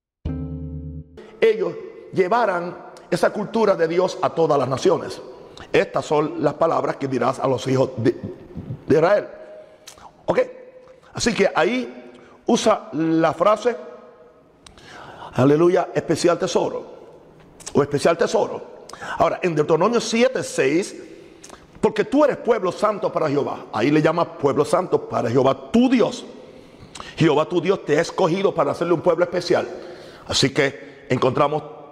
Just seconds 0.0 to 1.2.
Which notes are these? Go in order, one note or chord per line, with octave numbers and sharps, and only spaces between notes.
D#2 D3 C4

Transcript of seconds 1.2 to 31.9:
ellos llevaran esa cultura de Dios a todas las naciones. Estas son las palabras que dirás a los hijos de, Israel. Ok, así que ahí usa la frase, aleluya, especial tesoro, o especial tesoro. Ahora, en Deuteronomio 7, 6, Porque tú eres pueblo santo para Jehová. Ahí le llama pueblo santo para Jehová, tu Dios. Jehová tu Dios te ha escogido para hacerle un pueblo especial. Así que encontramos